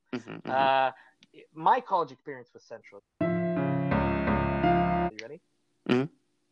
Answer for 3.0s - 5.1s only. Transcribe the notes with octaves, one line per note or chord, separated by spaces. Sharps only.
F3 E5
C#3
C#2
C#2
F3 F5